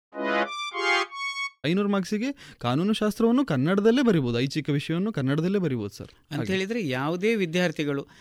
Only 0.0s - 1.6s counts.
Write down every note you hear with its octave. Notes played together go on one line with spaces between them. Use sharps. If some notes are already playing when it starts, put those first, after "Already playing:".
G#3 C#4 E4 F4 B4 D#5
D6
F4 G4 G#4 F5 C6 C#6
C#6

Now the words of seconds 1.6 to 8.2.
ಐನೂರು ಮಾರ್ಕ್ಸಿಗೆ ಕಾನೂನು ಶಾಸ್ತ್ರವನ್ನು ಕನ್ನಡದಲ್ಲೇ ಬರಿಬೋದು ಐಚ್ಛಿಕ ವಿಷಯವನ್ನು ಕನ್ನಡದಲ್ಲೇ ಬರಿಬೋದು ಸರ್. ಅಂತ ಹೇಳಿದ್ರೆ ಯಾವುದೇ ವಿದ್ಯಾರ್ಥಿಗಳು